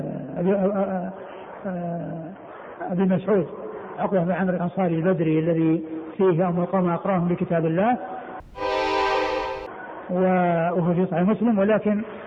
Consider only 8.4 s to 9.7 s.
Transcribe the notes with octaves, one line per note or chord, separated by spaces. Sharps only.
D#4 G4 A4 B4 C5